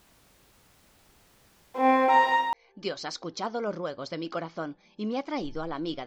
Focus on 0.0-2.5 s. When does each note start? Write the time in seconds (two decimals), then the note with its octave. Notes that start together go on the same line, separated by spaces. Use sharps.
1.78 C4
2.11 A#5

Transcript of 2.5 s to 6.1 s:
Dios ha escuchado los ruegos de mi corazón y me ha traído a la amiga